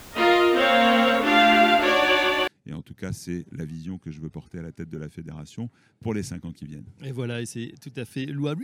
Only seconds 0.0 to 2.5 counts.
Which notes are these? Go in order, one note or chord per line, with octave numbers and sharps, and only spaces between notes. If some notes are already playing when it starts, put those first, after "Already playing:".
F4 A#4 D#5
A#3 C4 A#4 C#5 F5
A3 D4 F4 G4 F5
D4 D#4 F#4 C#5 D5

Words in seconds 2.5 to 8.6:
Et en tout cas, c'est la vision que je veux porter à la tête de la fédération pour les cinq ans qui viennent. Et voilà, et c'est tout à fait louable.